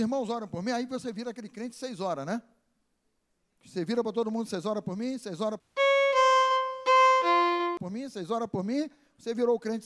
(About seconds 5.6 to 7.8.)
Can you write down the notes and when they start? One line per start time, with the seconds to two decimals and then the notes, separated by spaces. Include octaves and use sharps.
5.77 C#5
6.14 C5
6.86 C5
7.23 F4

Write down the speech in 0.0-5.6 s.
irmãos oram por mim. Aí você vira aquele crente seis horas, né? Você vira para todo mundo seis horas por mim, seis horas